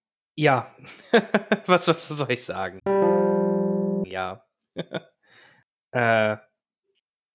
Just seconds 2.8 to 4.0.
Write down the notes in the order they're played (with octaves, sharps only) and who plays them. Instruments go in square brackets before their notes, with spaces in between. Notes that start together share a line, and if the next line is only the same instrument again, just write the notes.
[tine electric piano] G3
F3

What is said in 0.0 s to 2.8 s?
ja. was, was soll ich sagen?